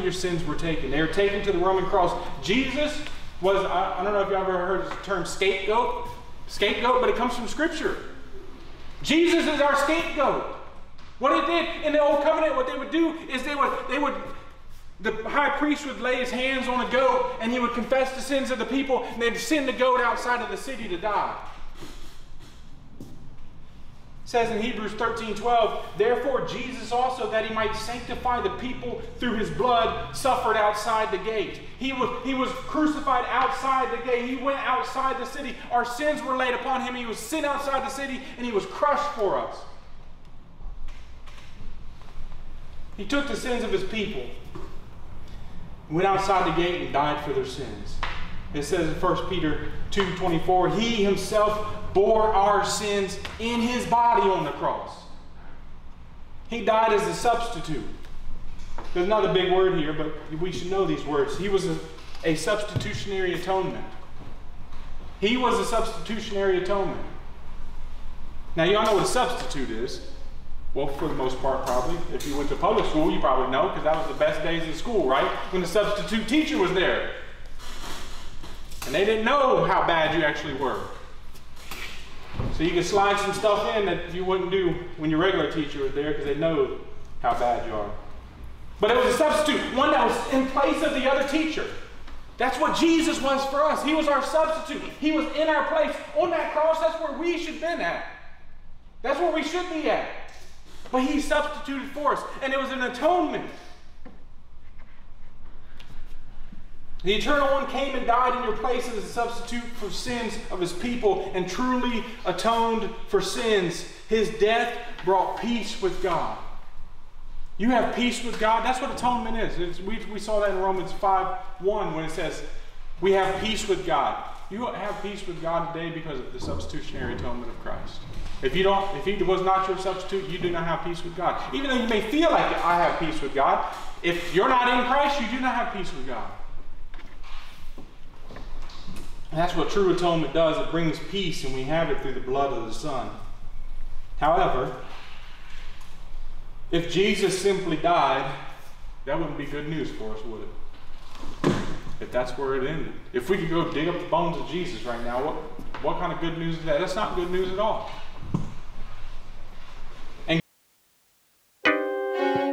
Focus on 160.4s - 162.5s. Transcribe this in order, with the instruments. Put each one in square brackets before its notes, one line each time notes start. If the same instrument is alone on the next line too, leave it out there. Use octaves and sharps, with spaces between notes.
[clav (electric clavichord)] D4 D#4 B4 [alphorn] G4 [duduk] C5
[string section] C#4 F#4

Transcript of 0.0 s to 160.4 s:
your sins were taken. They were taken to the Roman cross. Jesus was, I, I don't know if you ever heard the term scapegoat, scapegoat, but it comes from Scripture. Jesus is our scapegoat. What it did in the old covenant, what they would do is they would, they would, the high priest would lay his hands on a goat and he would confess the sins of the people and they'd send the goat outside of the city to die says in Hebrews 13 12, therefore Jesus also, that he might sanctify the people through his blood, suffered outside the gate. He was, he was crucified outside the gate. He went outside the city. Our sins were laid upon him. He was sent outside the city and he was crushed for us. He took the sins of his people, went outside the gate and died for their sins. It says in 1 Peter 2:24, he himself bore our sins in his body on the cross. He died as a substitute. There's not a big word here, but we should know these words. He was a, a substitutionary atonement. He was a substitutionary atonement. Now, y'all know what a substitute is. Well, for the most part, probably. If you went to public school, you probably know, because that was the best days in school, right? When the substitute teacher was there. And they didn't know how bad you actually were. So you can slide some stuff in that you wouldn't do when your regular teacher was there because they know how bad you are. But it was a substitute, one that was in place of the other teacher. That's what Jesus was for us. He was our substitute. He was in our place. On that cross, that's where we should have been at. That's where we should be at. But he substituted for us. And it was an atonement. The Eternal One came and died in your place as a substitute for sins of his people and truly atoned for sins. His death brought peace with God. You have peace with God. That's what atonement is. we, we saw that in Romans 5 1 when it says, We have peace with God. You have peace with God today because of the substitutionary atonement of Christ. If you don't, if he was not your substitute, you do not have peace with God. Even though you may feel like I have peace with God, if you're not in Christ, you do not have peace with God. That's what true atonement does. It brings peace, and we have it through the blood of the Son. However, if Jesus simply died, that wouldn't be good news for us, would it? If that's where it ended. If we could go dig up the bones of Jesus right now, what, what kind of good news is that? That's not good news at all. And